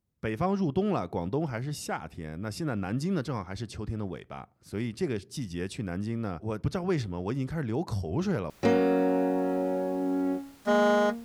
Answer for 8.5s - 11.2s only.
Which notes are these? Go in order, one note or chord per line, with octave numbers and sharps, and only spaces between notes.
F#3 A#3 C#4
G#3 A#3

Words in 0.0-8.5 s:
北方入冬了，广东还是夏天。那现在南京呢，正好还是秋天的尾巴，所以这个季节去南京呢，我不知道为什么我已经开始流口水了。